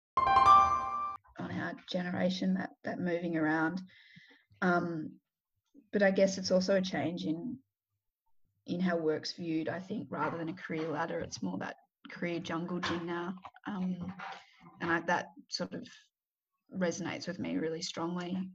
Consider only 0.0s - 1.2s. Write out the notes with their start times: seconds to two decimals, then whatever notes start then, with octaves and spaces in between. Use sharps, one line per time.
0.17 C6
0.27 G5
0.36 C6
0.46 D6